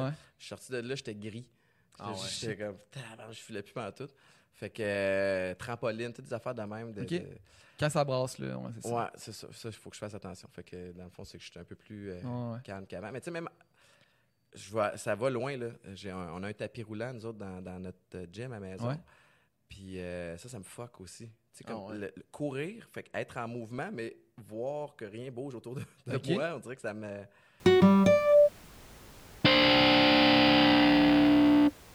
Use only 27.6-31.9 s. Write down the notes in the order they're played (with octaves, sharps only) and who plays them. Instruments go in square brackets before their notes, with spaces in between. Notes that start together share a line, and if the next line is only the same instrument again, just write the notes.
[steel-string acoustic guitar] F#4
G3
D5
[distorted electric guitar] D4 C5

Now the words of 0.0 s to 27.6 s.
Ouais. Je suis sorti de là, j'étais gris. Ah ouais. J'étais comme. Je filais plus tout. Fait que. euh, trampoline, toutes des affaires de même. De, Ok. de- Quand ça brasse, là, ouais, c'est ça. Ouais, c'est ça. Ça, il faut que je fasse attention. Fait que, dans le fond, c'est que je suis un peu plus euh, ouais. calme qu'avant. Mais tu sais, même. Je vois, ça va loin, là. J'ai un- on a un tapis roulant, nous autres, dans, dans notre euh, gym à la maison. Ouais. Puis euh, ça, ça me fuck aussi. Tu sais, comme Ah ouais. le- le courir, fait que être en mouvement, mais voir que rien bouge autour de, moi, on dirait que ça me.